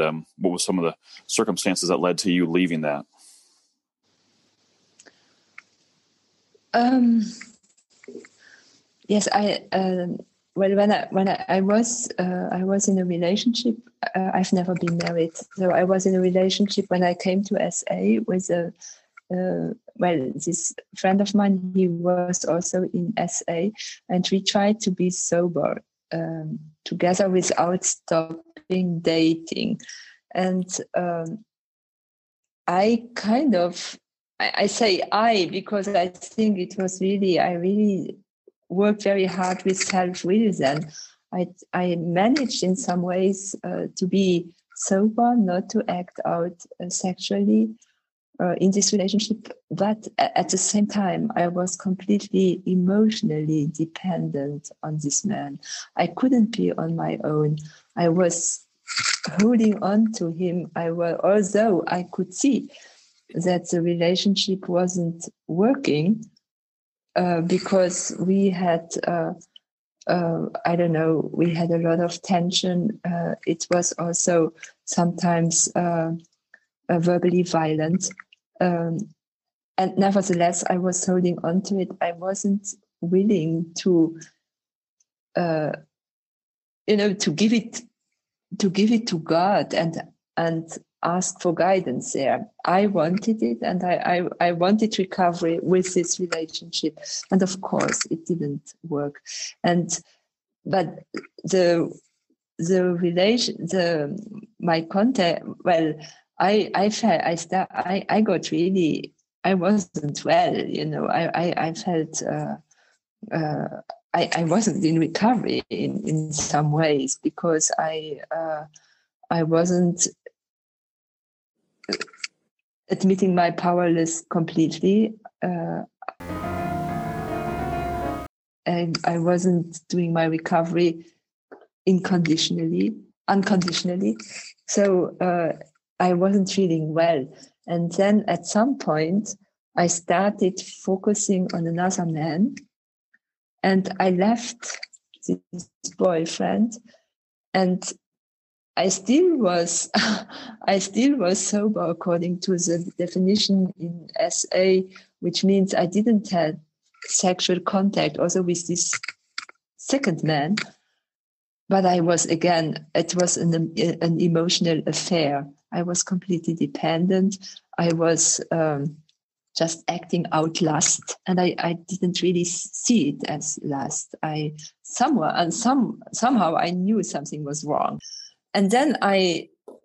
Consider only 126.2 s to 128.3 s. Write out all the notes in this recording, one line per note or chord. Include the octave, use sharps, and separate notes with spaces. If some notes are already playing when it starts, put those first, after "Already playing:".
Already playing: F2
F#1 D#4
F#2 F4
D#2 F4
D#3
A1
A2
F1 F#4
D#4
D#2 F4
C#2 F4
C3 F#4
A#1 F4
A2
C#4
D#4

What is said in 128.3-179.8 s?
and I wasn't doing my recovery unconditionally unconditionally. So uh, I wasn't feeling well and then at some point, I started focusing on another man and I left this boyfriend, and I still was I still was sober according to the definition in SA, which means I didn't have sexual contact also with this second man. But I was again, it was an, an emotional affair. I was completely dependent. I was um, just acting out lust, and I, I didn't really see it as lust. I somewhere and some somehow I knew something was wrong and then I